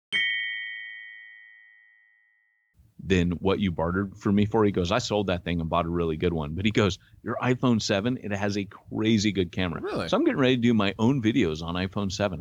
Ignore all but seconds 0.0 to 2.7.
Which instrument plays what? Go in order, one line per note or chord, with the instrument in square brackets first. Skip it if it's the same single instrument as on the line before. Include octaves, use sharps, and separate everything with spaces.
[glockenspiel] A#6 B6 C#7 G7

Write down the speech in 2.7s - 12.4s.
than what you bartered for me for. He goes, I sold that thing and bought a really good one. But he goes, Your iPhone 7, it has a crazy good camera. Really? So I'm getting ready to do my own videos on iPhone 7.